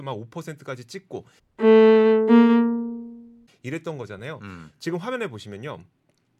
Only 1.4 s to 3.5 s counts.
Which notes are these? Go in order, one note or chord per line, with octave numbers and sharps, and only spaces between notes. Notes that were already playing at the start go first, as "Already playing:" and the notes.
A3
A#3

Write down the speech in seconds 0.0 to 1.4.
막 5%까지 찍고